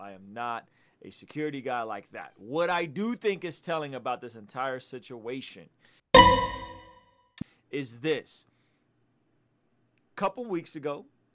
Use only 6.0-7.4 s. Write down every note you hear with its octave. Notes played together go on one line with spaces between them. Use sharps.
C5 A#5 B5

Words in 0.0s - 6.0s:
I am not a security guy like that. What I do think is telling about this entire situation